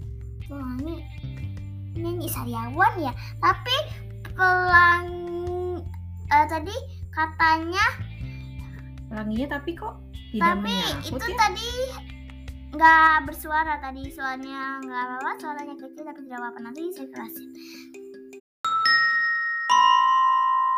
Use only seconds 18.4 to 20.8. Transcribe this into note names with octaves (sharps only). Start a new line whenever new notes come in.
E6
A#6
B5 C6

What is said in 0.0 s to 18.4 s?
pelangi nyanyi sariawan ya. Tapi pelangi eh, tadi katanya pelanginya tapi kok tidak tapi itu ya? tadi nggak bersuara tadi soalnya nggak apa-apa suaranya kecil tapi tidak apa-apa nanti saya jelasin